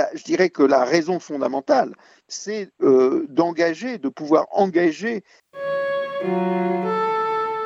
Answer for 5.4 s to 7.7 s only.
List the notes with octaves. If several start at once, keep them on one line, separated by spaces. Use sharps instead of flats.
C#5
F#3 F4
A4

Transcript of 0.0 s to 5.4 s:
je dirais que la raison fondamentale, c'est euh, d'engager, de pouvoir engager